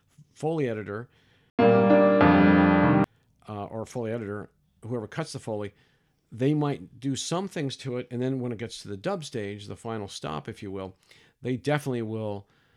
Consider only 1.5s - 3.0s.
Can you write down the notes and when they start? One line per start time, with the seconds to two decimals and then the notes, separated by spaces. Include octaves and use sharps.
1.59 A#2 G3 A#3
1.90 D4
2.21 F2 D3 G3
2.82 C3 D#3 G3